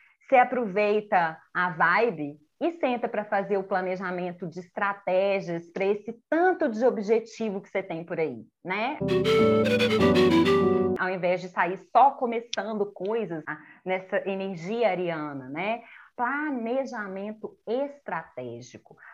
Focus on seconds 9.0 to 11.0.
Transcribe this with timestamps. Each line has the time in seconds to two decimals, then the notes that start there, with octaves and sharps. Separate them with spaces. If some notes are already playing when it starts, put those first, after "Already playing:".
Already playing: E2 C3 G3
9.09 F#4
9.24 A4
9.39 A2 G3 D4
9.64 C5
9.69 B4
9.79 B4
9.89 A4
9.99 F#2 E3 G3 B3 D4 G4
10.14 F#4
10.30 E4
10.45 G4
10.60 G2 F#3 B3 F#4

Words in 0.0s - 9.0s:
você aproveita a vibe e senta para fazer o planejamento de estratégias para esse tanto de objetivo que você tem por aí, né?